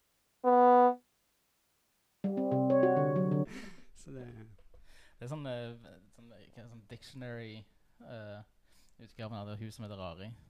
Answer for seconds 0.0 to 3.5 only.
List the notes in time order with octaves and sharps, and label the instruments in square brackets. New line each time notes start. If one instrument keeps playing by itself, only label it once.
[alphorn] B3
[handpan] G3
C4
C3
C#5
F#4
D3
F#3
D3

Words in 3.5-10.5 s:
Så det Det er sånn, sånn, sånn dictionary uh, utgaven av det huset med det rare i.